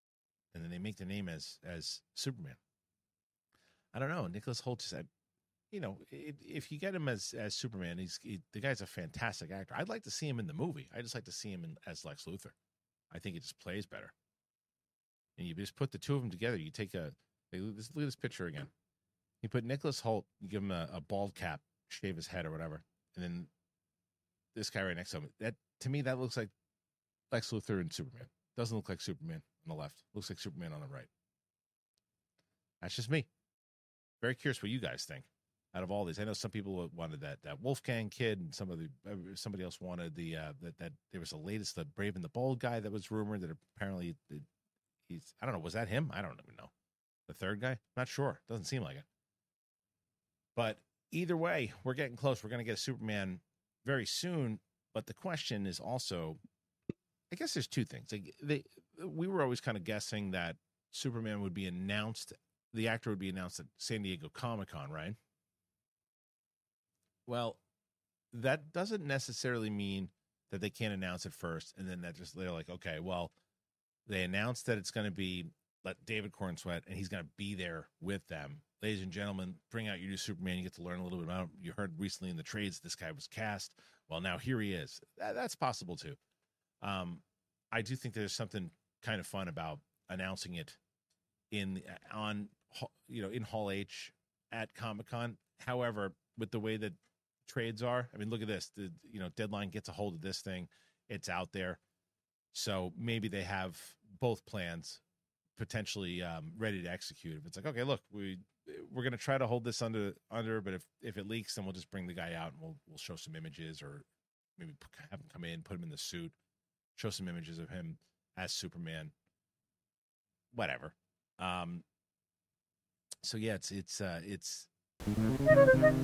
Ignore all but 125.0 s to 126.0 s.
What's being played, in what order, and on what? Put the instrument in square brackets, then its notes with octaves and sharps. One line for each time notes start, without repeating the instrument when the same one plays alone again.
[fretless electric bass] G#2
A2
C3
C#3
[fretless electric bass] C3 D#3 [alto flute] D#5
[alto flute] C#5
C5
[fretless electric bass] C3 D#3
[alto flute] D#5